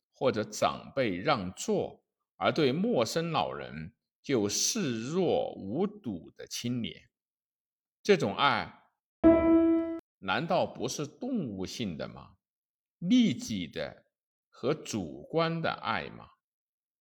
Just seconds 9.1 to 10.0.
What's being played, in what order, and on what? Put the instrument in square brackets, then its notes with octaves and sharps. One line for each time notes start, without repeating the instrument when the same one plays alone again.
[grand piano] E4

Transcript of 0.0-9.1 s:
或者长辈让座，而对陌生老人就视若无睹的青年。这种爱